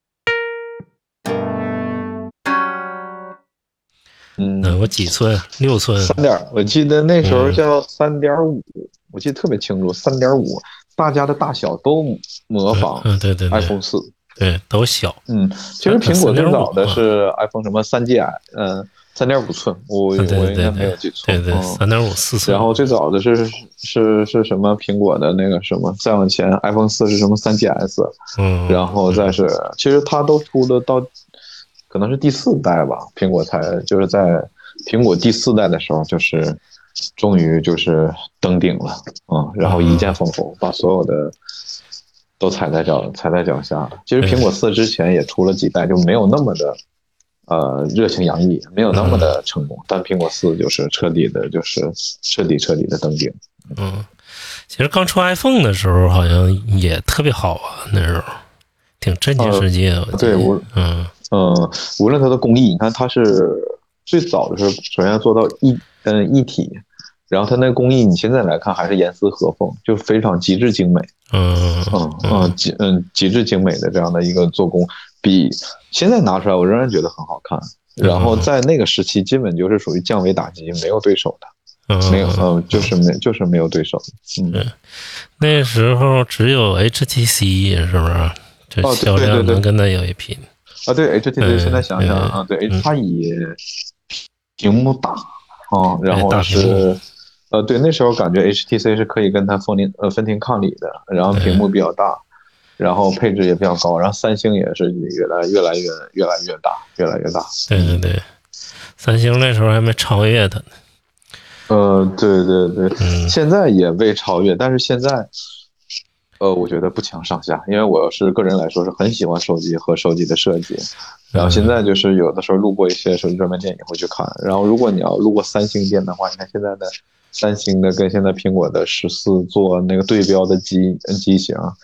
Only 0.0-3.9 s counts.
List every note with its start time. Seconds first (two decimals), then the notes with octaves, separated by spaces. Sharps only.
0.27 A#4
1.26 G2 B2 A3 A#4
2.46 F#3 G3 C#4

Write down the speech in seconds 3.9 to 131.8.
嗯，我几寸？六寸？三点？我记得那时候叫三点五，我记得特别清楚，三点五，大家的大小都模仿。嗯，对对，iPhone 四，对，都小。嗯，其实苹果最早的是 iPhone 什么三 GS，嗯。三点五寸，我我应该没有记错。对对，三点五四寸。然后最早的是是是什么？苹果的那个什么？再往前，iPhone 四是什么？三 GS。嗯。然后再是，其实它都出的到，可能是第四代吧。苹果才就是在苹果第四代的时候，就是终于就是登顶了，嗯，然后一剑封喉，把所有的都踩在脚踩在脚下了。其实苹果四之前也出了几代，就没有那么的。呃，热情洋溢，没有那么的成功，但苹果四就是彻底的，就是彻底彻底的登顶。嗯，其实刚出 iPhone 的时候，好像也特别好啊，那时候 挺震惊世界。对，无嗯嗯，无论它的工艺，你看它是最早的时候，首先做到一嗯一体，然后它那个工艺，你现在来看还是严丝合缝，就非常极致精美。嗯嗯嗯极嗯极致精美的这样的一个做工。比现在拿出来，我仍然觉得很好看。然后在那个时期，基本就是属于降维打击，没有对手的，没有，嗯，就是没，就是没有对手。嗯，那时候只有 HTC，是不是？这销量能跟他有一拼。啊，对，HTC，现在想想啊，对，它以 屏幕大啊，然后是，呃，对，那时候感觉 HTC 是可以跟它分庭呃分庭抗礼的，然后屏幕比较大。然后配置也比较高，然后三星也是越来越来越越来越大，越来越大。对对对，三星那时候还没超越它呢。呃，对对对，现在也未超越，但是现在，呃，我觉得不相上下，因为我是个人来说是很喜欢手机和手机的设计。然后现在就是有的时候路过一些手机专卖店也会去看。然后如果你要路过三星店的话，你看现在的三星的跟现在苹果的十四做那个对标的机机型。